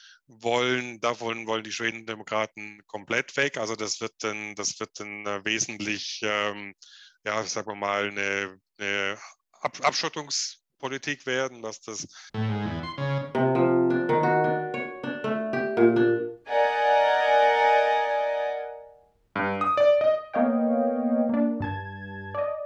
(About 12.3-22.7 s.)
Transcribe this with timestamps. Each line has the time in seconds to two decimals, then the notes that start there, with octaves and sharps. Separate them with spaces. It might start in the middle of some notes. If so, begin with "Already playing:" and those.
12.34 A2
12.48 G#2
12.65 E2
12.83 C6
12.98 C#3
13.35 C3
13.55 F3
13.90 D4
14.09 D#3
14.23 F#4
14.44 D4
14.74 C#5
15.03 D4
15.24 A3
15.53 G4
15.77 A#2
15.96 D4
16.49 A#4 D5 D#5 F#5 G#5
19.36 G2
19.61 D#6
19.77 D5
20.01 D#5
20.33 A#3 B3 C#5 D#5 F5 G5
21.29 A#3 D4
21.60 G2 A5 G#6
22.34 D5 D#5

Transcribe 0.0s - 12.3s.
wollen. Davon wollen die Schwedendemokraten komplett weg. Also das wird dann, das wird dann äh, wesentlich, ähm, ja, sagen wir mal, eine, eine Abschottungs werden, was das